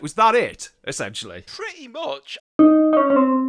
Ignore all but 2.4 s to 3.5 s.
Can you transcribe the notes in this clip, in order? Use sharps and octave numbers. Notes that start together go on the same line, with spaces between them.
D#4
D#4
C#4
C#4
C4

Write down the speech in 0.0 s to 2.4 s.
Was that it? Essentially. Pretty much.